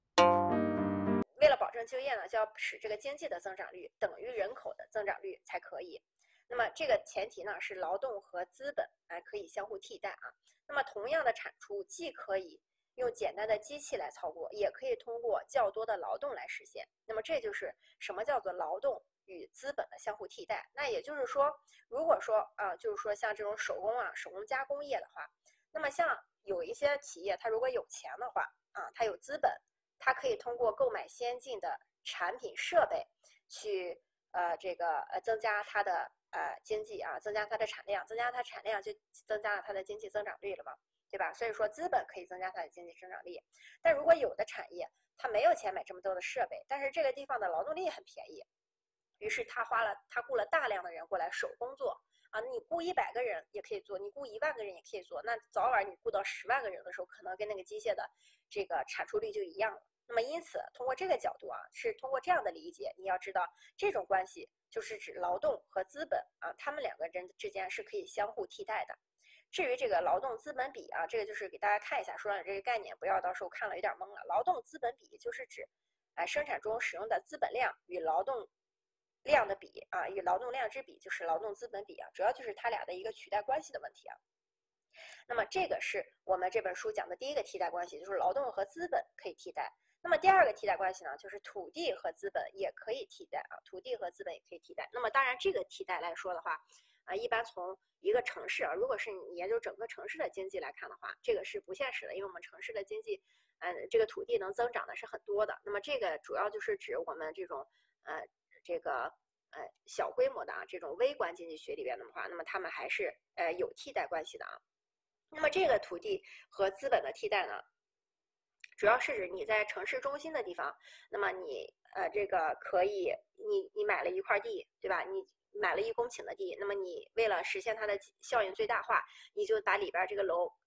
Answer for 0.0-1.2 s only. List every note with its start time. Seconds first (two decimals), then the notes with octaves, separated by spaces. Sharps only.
0.18 G2 F3
0.48 G3 A#3 D#4
0.77 G2
1.06 G3 A#3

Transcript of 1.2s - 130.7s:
为了保证就业呢，就要使这个经济的增长率等于人口的增长率才可以。那么这个前提呢是劳动和资本哎可以相互替代啊。那么同样的产出既可以用简单的机器来操作，也可以通过较多的劳动来实现。那么这就是什么叫做劳动与资本的相互替代。那也就是说，如果说啊，就是说像这种手工啊、手工加工业的话，那么像有一些企业，它如果有钱的话啊，它有资本，它可以通过购买先进的产品设备去呃这个呃增加它的。呃，经济啊，增加它的产量，增加它产量就增加了它的经济增长率了嘛，对吧？所以说资本可以增加它的经济增长率。但如果有的产业它没有钱买这么多的设备，但是这个地方的劳动力很便宜，于是他花了他雇了大量的人过来手工做啊，你雇一百个人也可以做，你雇一万个人也可以做，那早晚你雇到十万个人的时候，可能跟那个机械的这个产出率就一样了。那么因此，通过这个角度啊，是通过这样的理解，你要知道这种关系。就是指劳动和资本啊，他们两个人之间是可以相互替代的。至于这个劳动资本比啊，这个就是给大家看一下，说了这个概念，不要到时候看了有点懵了。劳动资本比就是指，哎，生产中使用的资本量与劳动量的比啊，与劳动量之比就是劳动资本比啊，主要就是它俩的一个取代关系的问题啊。那么这个是我们这本书讲的第一个替代关系，就是劳动和资本可以替代。那么第二个替代关系呢，就是土地和资本也可以替代啊，土地和资本也可以替代。那么当然，这个替代来说的话，啊，一般从一个城市啊，如果是你研究整个城市的经济来看的话，这个是不现实的，因为我们城市的经济，呃，这个土地能增长的是很多的。那么这个主要就是指我们这种呃这个呃小规模的啊这种微观经济学里边的话，那么他们还是呃有替代关系的啊。那么这个土地和资本的替代呢？主要是指你在城市中心的地方，那么你呃这个可以，你你买了一块地，对吧？你买了一公顷的地，那么你为了实现它的效应最大化，你就把里边这个楼